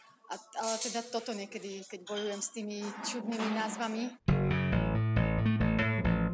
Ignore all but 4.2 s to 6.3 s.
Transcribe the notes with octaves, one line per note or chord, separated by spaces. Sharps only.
F#1 F#3
F#2 C#3
A1
A2
A1
A2
A3
A1 A3
A2
F#3
A1 F3